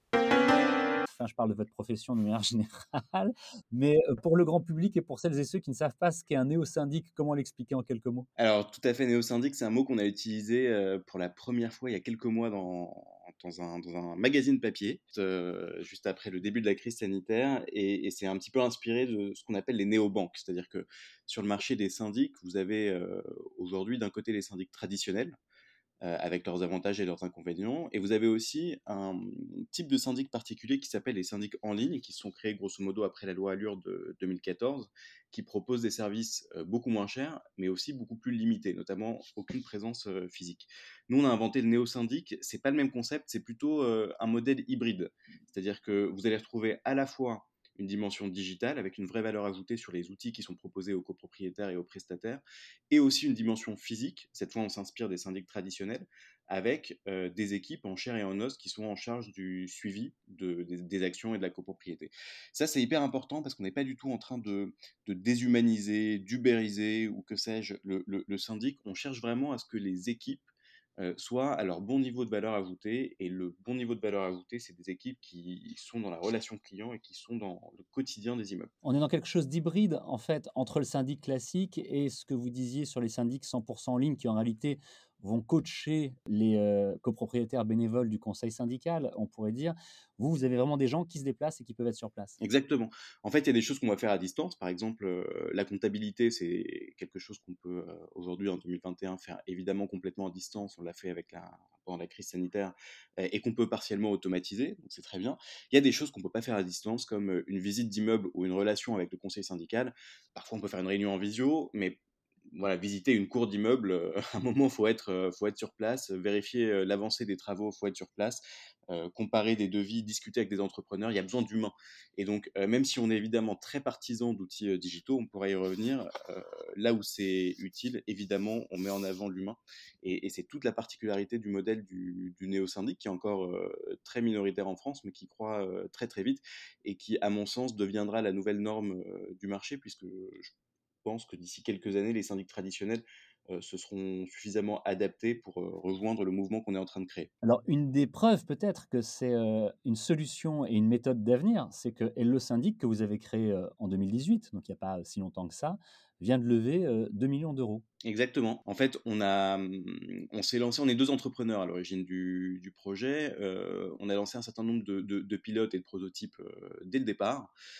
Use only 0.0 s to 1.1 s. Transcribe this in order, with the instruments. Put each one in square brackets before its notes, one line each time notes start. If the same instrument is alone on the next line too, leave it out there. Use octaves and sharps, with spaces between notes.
[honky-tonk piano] A#3 C4
B3 C#4
C4 D4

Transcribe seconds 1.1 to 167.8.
Enfin, je parle de votre profession de manière générale. Mais euh, pour le grand public et pour celles et ceux qui ne savent pas ce qu'est un néo-syndic, comment l'expliquer en quelques mots? Alors, tout à fait, néo-syndic que c'est un mot qu'on a utilisé euh, pour la première fois il y a quelques mois dans, un, dans un magazine papier, euh, juste après le début de la crise sanitaire, et, c'est un petit peu inspiré de ce qu'on appelle les néobanques, c'est-à-dire que sur le marché des syndics, vous avez euh, aujourd'hui d'un côté les syndics traditionnels, avec leurs avantages et leurs inconvénients. Et vous avez aussi un type de syndic particulier qui s'appelle les syndics en ligne, qui sont créés grosso modo après la loi Allure de 2014, qui proposent des services euh, beaucoup moins chers, mais aussi beaucoup plus limités, notamment aucune présence euh, physique. Nous, on a inventé le néo-syndic. C'est pas le même concept, c'est plutôt un modèle hybride. C'est-à-dire que vous allez retrouver à la fois une dimension digitale avec une vraie valeur ajoutée sur les outils qui sont proposés aux copropriétaires et aux prestataires, et aussi une dimension physique. Cette fois, on s'inspire des syndics traditionnels avec euh, des équipes en chair et en os qui sont en charge du suivi de, des, actions et de la copropriété. Ça, c'est hyper important parce qu'on n'est pas du tout en train de, de déshumaniser, d'ubériser ou que sais-je le, le, le syndic. On cherche vraiment à ce que les équipes euh, soit à leur bon niveau de valeur ajoutée. Et le bon niveau de valeur ajoutée, c'est des équipes qui sont dans la relation client et qui sont dans le quotidien des immeubles. On est dans quelque chose d'hybride, en fait, entre le syndic classique et ce que vous disiez sur les syndics 100% en ligne, qui en réalité vont coacher les euh, copropriétaires bénévoles du conseil syndical, on pourrait dire. Vous, vous avez vraiment des gens qui se déplacent et qui peuvent être sur place. Exactement. En fait, il y a des choses qu'on va faire à distance. Par exemple, euh, la comptabilité, c'est quelque chose qu'on peut euh, aujourd'hui, en 2021, faire évidemment complètement à distance. On l'a fait avec la, pendant la crise sanitaire et qu'on peut partiellement automatiser. Donc, c'est très bien. Il y a des choses qu'on peut pas faire à distance, comme une visite d'immeuble ou une relation avec le conseil syndical. Parfois, on peut faire une réunion en visio, mais voilà, visiter une cour d'immeuble, euh, à un moment, faut être, euh, faut être sur place, vérifier euh, l'avancée des travaux, faut être sur place, comparer des devis, discuter avec des entrepreneurs. Il y a besoin d'humains. Et donc, même si on est évidemment très partisan d'outils digitaux, on pourrait y revenir. là où c'est utile, évidemment, on met en avant l'humain. Et, et c'est toute la particularité du modèle du, du néo-syndic qui est encore très minoritaire en France, mais qui croît très très vite et qui, à mon sens, deviendra la nouvelle norme du marché, puisque je pense que d'ici quelques années, les syndics traditionnels se seront suffisamment adaptés pour euh, rejoindre le mouvement qu'on est en train de créer. Alors, une des preuves peut-être que c'est euh, une solution et une méthode d'avenir, c'est que le Syndic que vous avez créé en 2018, donc il n'y a pas si longtemps que ça, vient de lever 2 millions d'euros. Exactement. En fait, on a, on s'est lancé, on est deux entrepreneurs à l'origine du, du, projet. on a lancé un certain nombre de, de, de pilotes et de prototypes dès le départ.